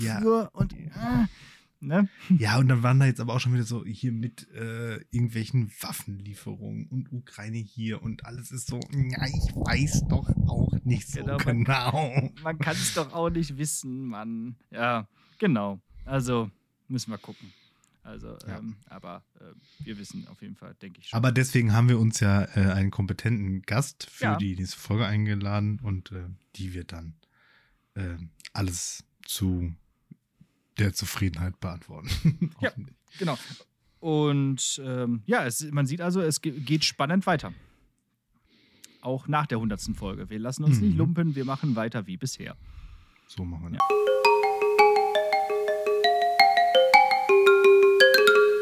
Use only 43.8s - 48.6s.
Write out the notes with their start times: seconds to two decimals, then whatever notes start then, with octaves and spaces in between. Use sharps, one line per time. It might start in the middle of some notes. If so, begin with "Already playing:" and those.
Already playing: G5 C#6
43.90 G#4
44.07 C5
44.25 G#4 A#5
44.43 G5
44.62 G#4
44.79 G#4 G#5
44.96 G5
45.15 D#5
45.33 G5
45.50 G#4
45.68 D#5
45.87 G#4
46.04 F5
46.22 F5
46.40 F5 G5
46.57 F5
46.75 C5
46.94 G5 G#5
47.11 G5
47.29 G4
47.46 G4 F6
47.64 G4
47.83 G4
48.00 C5 G#6
48.14 G#4 G6
48.27 F6
48.35 G#4